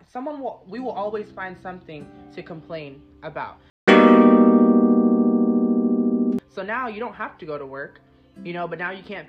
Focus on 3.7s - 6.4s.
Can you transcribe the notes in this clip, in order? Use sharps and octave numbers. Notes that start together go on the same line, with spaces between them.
G3 A#3 B3 D#4 F#4 G4